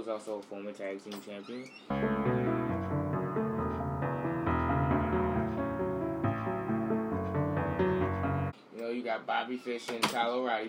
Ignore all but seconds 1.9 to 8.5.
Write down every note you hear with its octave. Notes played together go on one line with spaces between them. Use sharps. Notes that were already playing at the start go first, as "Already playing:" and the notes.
Already playing: C#2 C#4
A3
B2
E4
F#1
D3
F#2
A3
E1
C#3
E2
E3
E1
C#3
D2
F#3
A2
C#4
F#3
E4
A1
F#3
A2
A3
F#1
D3
E2
F#3
F#1
C#3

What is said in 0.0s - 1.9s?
is also a former tag team champion.